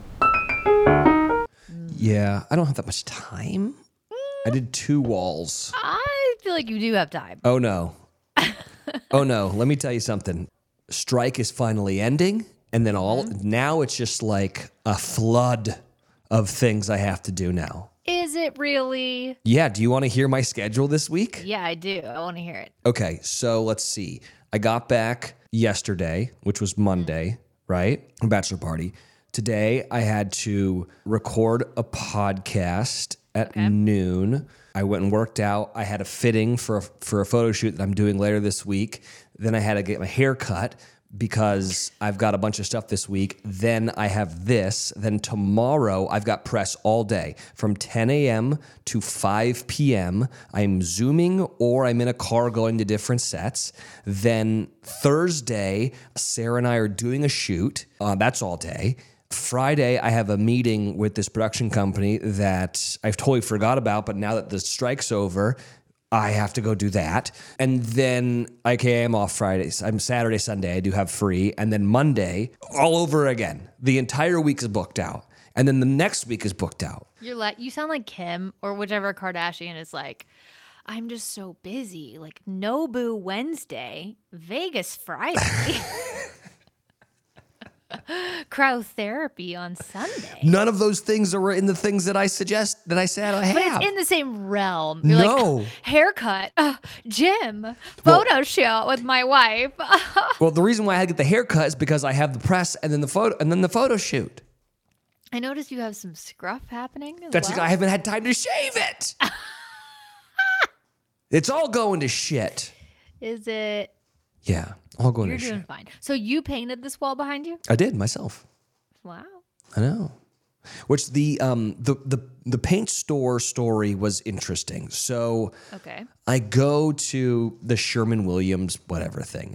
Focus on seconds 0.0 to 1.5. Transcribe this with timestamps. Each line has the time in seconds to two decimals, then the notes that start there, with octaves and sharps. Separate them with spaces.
0.22 E6
0.34 D#7
0.49 D7
0.66 G#4
0.86 D2
1.05 D#4
1.29 A#4